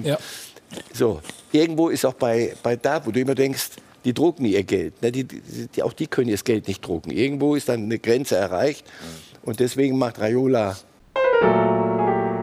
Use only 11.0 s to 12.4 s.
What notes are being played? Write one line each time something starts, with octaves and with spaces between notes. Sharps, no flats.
C5
B4
A#4
A#2 F#3 A3 A4
G#4
G4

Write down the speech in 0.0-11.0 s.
Ja. So, irgendwo ist auch bei, bei da, wo du immer denkst, die drucken ihr Geld. Ne? Die, die, auch die können ihr Geld nicht drucken. Irgendwo ist dann eine Grenze erreicht. Und deswegen macht Raiola